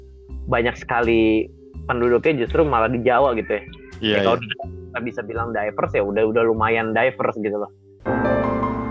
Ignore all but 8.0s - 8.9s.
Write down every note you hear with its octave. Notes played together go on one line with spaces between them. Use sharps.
C2 A#2 A3 C4 C5
D5
C6
C6